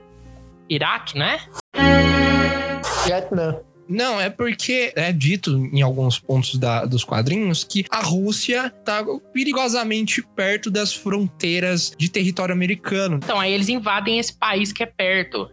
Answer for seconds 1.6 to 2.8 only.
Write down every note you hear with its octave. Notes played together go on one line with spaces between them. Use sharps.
E2 C#4 C#7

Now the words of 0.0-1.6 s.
Iraque, né?